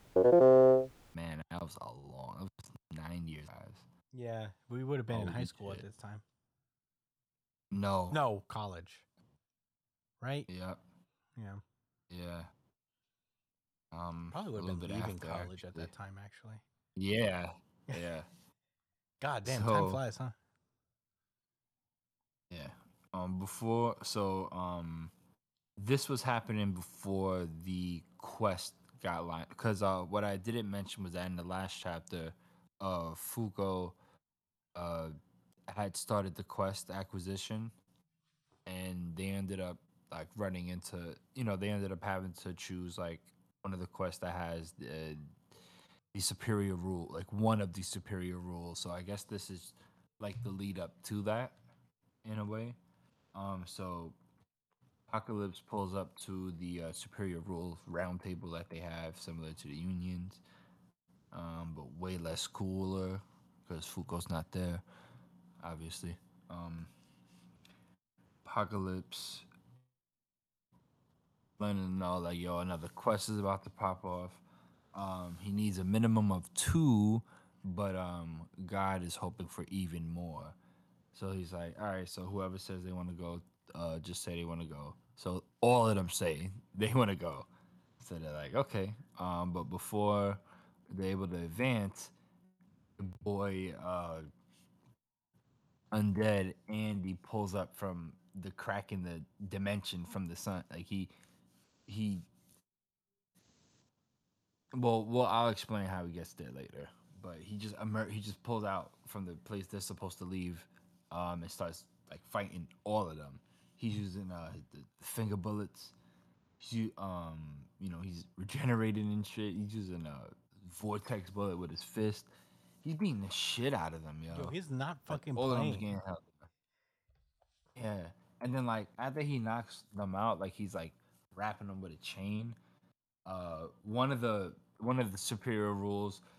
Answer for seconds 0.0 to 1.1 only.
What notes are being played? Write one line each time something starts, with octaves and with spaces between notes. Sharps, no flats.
F#2
B2
F3
C3